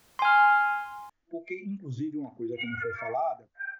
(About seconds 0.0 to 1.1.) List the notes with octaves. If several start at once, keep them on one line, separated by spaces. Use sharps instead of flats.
G#5 C6 F6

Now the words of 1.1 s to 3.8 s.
porque, inclusive, uma coisa que não foi falada